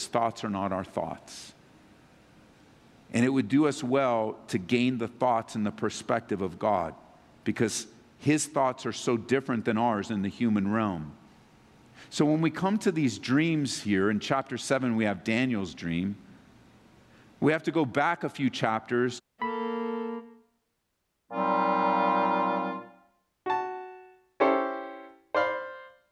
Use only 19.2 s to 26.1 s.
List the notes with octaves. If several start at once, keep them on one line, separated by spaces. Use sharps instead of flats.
A#3 A4 B5
A#2 F#3 G3 C4 D#4 F4
F#4 A5
C#4 E4 G4 A4 C5
C5 D5 F5 B5